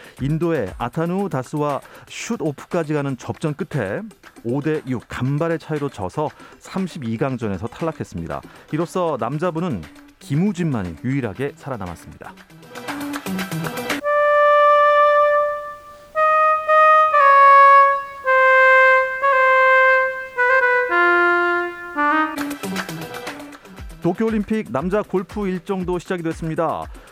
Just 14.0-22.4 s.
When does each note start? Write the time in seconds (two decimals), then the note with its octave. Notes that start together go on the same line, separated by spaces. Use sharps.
14.04 D5
16.16 D#5
16.68 D#5
17.13 D5
17.21 C#5
18.26 C5
19.22 C#5
19.33 C5
20.38 B4
20.50 C5
20.61 B4
20.91 F4
21.97 D4
22.12 D#4